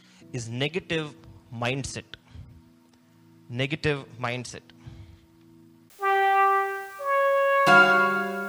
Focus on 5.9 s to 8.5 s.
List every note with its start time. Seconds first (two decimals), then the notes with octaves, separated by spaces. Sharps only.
6.01 G4
7.01 C#5
7.66 G3 F#4 F5